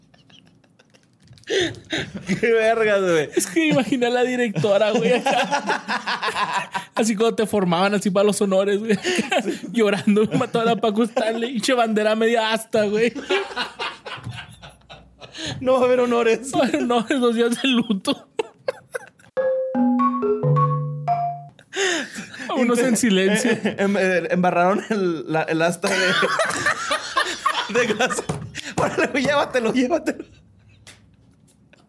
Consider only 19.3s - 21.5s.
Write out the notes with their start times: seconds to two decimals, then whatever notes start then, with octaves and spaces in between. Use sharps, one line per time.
19.37 C5
19.75 B3
19.99 C#6
20.22 G#4
20.43 D3
20.56 C#6
21.08 F5